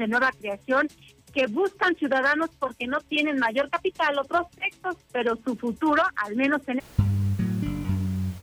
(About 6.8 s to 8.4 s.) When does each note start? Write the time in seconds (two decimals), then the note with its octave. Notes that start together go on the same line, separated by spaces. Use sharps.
6.98 G2
7.39 A2 F#3
7.62 F#1 D4
7.89 F#2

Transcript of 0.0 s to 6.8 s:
de nueva creación que buscan ciudadanos porque no tienen mayor capital o prospectos, pero su futuro, al menos en